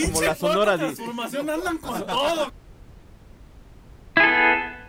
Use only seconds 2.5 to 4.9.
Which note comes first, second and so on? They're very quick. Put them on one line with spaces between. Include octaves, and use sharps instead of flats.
E4 G#4 A4 B3